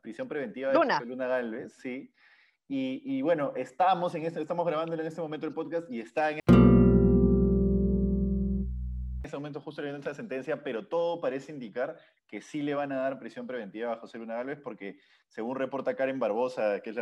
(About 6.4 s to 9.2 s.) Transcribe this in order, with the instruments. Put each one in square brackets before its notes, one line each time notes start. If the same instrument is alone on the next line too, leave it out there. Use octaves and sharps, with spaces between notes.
[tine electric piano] B1 [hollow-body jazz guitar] F3 G3 [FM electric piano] A#3 B3 A4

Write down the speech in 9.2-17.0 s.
este momento justo leyendo esta sentencia, pero todo parece indicar que sí le van a dar prisión preventiva a José Luna Galvez, porque según reporta Karen Barbosa, que es la